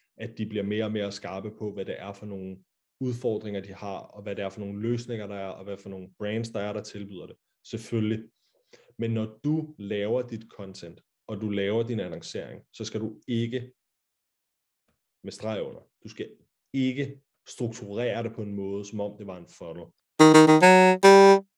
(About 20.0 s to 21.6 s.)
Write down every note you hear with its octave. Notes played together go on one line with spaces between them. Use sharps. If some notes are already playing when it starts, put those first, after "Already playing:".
D#3
D#3
D#3
F#3
G3